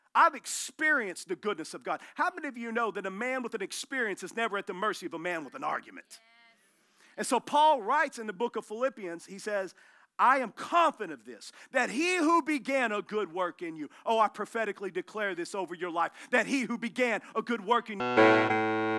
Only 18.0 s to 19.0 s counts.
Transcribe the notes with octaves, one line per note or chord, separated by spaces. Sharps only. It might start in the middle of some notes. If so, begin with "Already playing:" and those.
Already playing: B2
A2
A2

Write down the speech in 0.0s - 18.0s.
I've experienced the goodness of God. How many of you know that a man with an experience is never at the mercy of a man with an argument? And so Paul writes in the book of Philippians, he says, I am confident of this, that he who began a good work in you, oh, I prophetically declare this over your life, that he who began a good work in